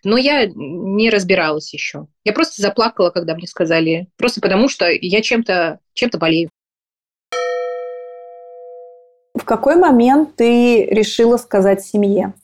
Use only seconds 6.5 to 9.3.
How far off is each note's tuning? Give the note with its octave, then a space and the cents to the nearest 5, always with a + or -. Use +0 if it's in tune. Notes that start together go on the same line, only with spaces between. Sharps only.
B4 +10 F5 -15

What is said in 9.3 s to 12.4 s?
В какой момент ты решила сказать семье?